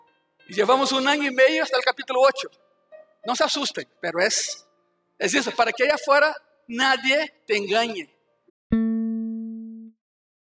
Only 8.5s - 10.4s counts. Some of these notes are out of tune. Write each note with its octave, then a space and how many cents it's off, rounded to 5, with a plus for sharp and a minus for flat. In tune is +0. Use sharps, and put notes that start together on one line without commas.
A3 +35